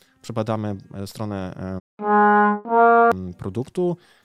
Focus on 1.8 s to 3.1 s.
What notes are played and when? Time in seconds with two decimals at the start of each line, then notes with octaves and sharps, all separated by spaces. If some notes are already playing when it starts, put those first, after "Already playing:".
2.02 G#3
2.67 A#3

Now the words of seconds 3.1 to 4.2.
produktu,